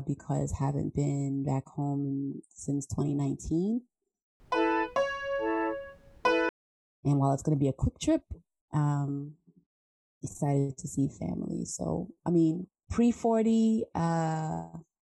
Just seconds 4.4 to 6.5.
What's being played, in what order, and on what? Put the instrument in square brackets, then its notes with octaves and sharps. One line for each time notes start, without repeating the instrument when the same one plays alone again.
[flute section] E4 A4 E5 A5 [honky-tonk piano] B4
[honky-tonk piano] C#5
[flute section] E4 A4 E5 A5
[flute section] E4 A4 E5 A5 [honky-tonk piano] B4